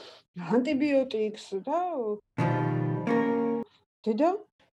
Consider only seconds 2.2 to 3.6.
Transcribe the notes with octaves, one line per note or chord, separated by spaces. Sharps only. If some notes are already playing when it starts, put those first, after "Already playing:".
B2 D#3 F3 G3
A#3 C#4 A#4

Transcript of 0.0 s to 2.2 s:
ანტიბიოტიკს და